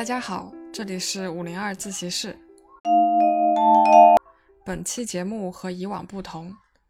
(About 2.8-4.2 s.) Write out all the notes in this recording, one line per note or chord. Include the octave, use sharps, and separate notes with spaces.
A3 D#4 F5
D#5
A3 D#4 A5
G5
D#5
F5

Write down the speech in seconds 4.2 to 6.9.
本期节目和以往不同，